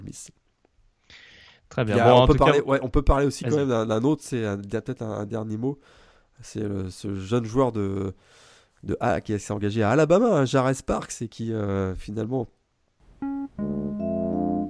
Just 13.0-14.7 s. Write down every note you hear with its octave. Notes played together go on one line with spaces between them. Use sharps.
C#4
D2 G#3
F2 E5
D4 F5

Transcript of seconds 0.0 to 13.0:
Miss. Très bien. bon, on, peut parler, ouais, on peut parler aussi quand même d'un autre, c'est peut-être un, dernier mot. C'est ce jeune joueur de, de ah, qui s'est engagé à Alabama, hein, Jared Sparks, et qui euh, finalement